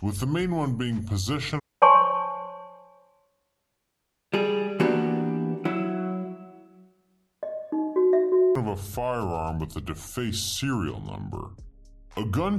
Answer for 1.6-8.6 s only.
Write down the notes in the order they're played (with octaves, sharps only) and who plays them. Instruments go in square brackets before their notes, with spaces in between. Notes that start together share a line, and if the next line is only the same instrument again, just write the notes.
[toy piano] C5 C#5 G#5 A5 C6 C#6
[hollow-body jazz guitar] G3 G#4
E3 A#3 B3 D4 F#4 G4
F#3 E4
[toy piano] D#5
D#4
F#4
E5
F#4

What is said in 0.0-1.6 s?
with the main one being possession